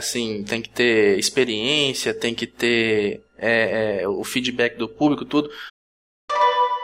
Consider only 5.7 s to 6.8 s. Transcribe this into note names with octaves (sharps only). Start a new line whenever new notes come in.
D5
B5
B4